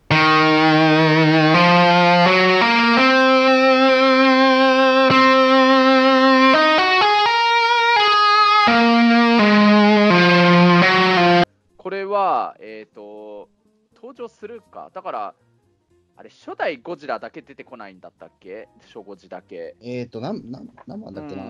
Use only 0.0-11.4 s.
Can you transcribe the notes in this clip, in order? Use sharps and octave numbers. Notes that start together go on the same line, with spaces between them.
D#3
F3
F#3
A#3
C4
C4
D#4
F#4
G#4
A#4
G#4
A#3
G#3
F3
F#3
F3